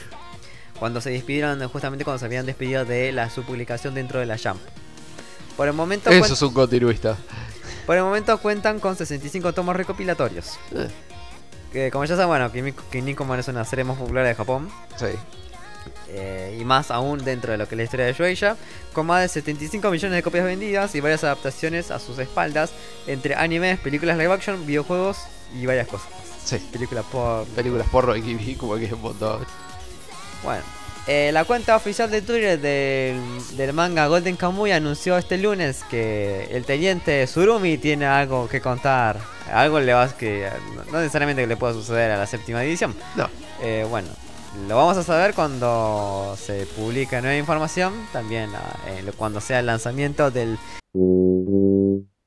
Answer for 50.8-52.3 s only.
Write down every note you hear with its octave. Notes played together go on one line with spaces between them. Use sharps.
F#2
G2